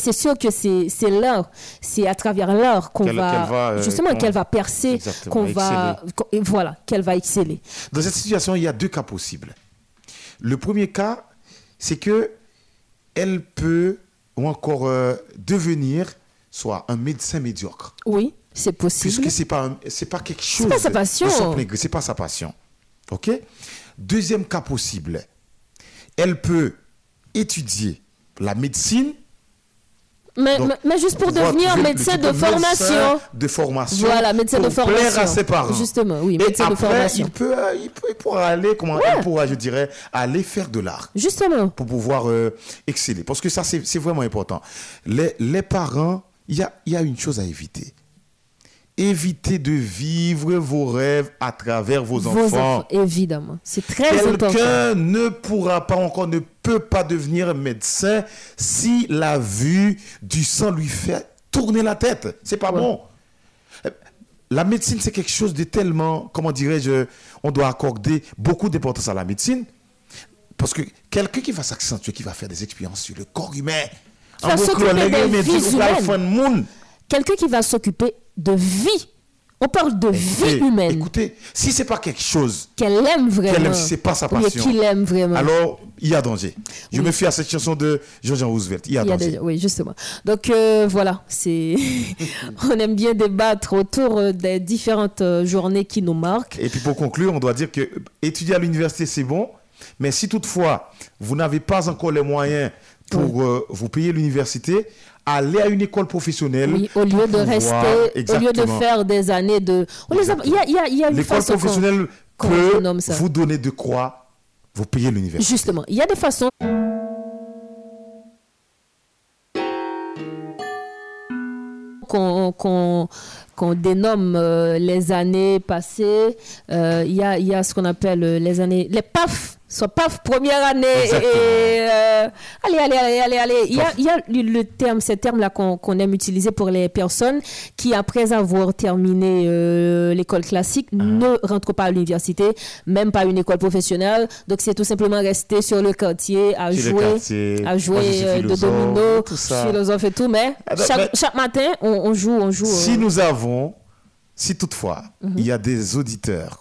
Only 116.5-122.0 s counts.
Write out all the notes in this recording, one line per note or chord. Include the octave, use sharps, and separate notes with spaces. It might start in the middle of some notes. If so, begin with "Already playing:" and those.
A3 A#3 F#5
E4 F#4 G#4 C5 G5 A#5
D#3 D#4
G#4 F#5 D6 A6
B3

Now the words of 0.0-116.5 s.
c'est sûr que c'est c'est l'art, c'est à travers l'art qu'on va, euh, justement qu'on- qu'elle va percer, qu'on va, et voilà, qu'elle va exceller. Dans cette situation, il y a deux cas possibles. Le premier cas, c'est que elle peut ou encore euh, devenir soit un médecin médiocre. Oui, c'est possible. Puisque c'est pas c'est pas quelque chose. pas sa passion. C'est pas sa passion. Ok? Deuxième cas possible, elle peut étudier la médecine. Mais, Donc, mais, mais juste pour devenir médecin de formation. de formation. Voilà, médecin de pour plaire formation. à ses parents. Justement, oui, Et médecin de formation. Il peut, euh, il peut, il pourra aller, comment, Ouais. il pourra, je dirais, aller faire de l'art. Justement. Pour pouvoir euh, exceller. Parce que ça, c'est vraiment important. Les, les parents, il y a, y a une chose à éviter. Évitez de vivre vos rêves à travers vos, enfants. évidemment. C'est très important. Quelqu'un ne pourra pas encore, ne peut pas devenir médecin si la vue du sang lui fait tourner la tête. C'est pas bon. La médecine, c'est quelque chose de tellement, comment dirais-je, on doit accorder beaucoup d'importance à la médecine. Parce que quelqu'un qui va s'accentuer, qui va faire des expériences sur le corps humain, Qui va s'occuper humaines. Quelqu'un qui va s'occuper de vie. On parle de vie humaine. Écoutez, si c'est pas quelque chose Qu'elle aime vraiment. qu'elle aime, si c'est pas sa passion. qu'il aime vraiment. Alors, il y a danger. Je me fie à cette chanson de Jean-Jean Roosevelt. Il y a Il y a danger. des- oui, justement. Donc euh, voilà, c'est on aime bien débattre autour euh, des différentes euh, journées qui nous marquent. Et puis pour conclure, on doit dire que étudier à l'université, c'est bon. Mais si toutefois, vous n'avez pas encore les moyens pour euh, vous payer l'université, allez à une école professionnelle. Oui, au lieu de rester, au lieu de faire des années de. Il y a, y a, y a une L'école professionnelle ça. vous donner de quoi vous payer l'université. Justement, il y a des façons